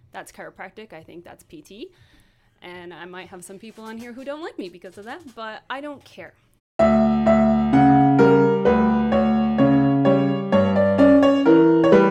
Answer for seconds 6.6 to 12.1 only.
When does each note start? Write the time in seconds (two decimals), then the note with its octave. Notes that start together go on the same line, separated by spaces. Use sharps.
6.79 D2 E5
7.26 D2 E5
7.73 C#3 F#5
8.19 G3 A#4
8.65 D2 B4
9.12 D2 C#5
9.58 C#3 C#5
10.05 G3 C#5
10.52 G2 C#5
10.76 D5
10.98 C#4 D5
11.23 C#5
11.46 E3 A#4
11.84 C#5
11.92 G3 B4